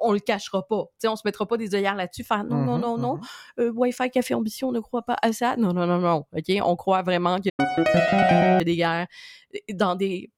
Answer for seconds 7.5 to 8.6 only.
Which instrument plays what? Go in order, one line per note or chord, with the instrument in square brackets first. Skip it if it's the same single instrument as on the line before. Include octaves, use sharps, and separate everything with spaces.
[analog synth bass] C#3 [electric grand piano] F#5
[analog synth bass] E3
[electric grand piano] D#5
[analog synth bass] F3
[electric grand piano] E5
[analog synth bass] G3 [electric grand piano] F5
[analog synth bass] F#3 [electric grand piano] F#5
[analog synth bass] F3 [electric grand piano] G5
[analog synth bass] F#3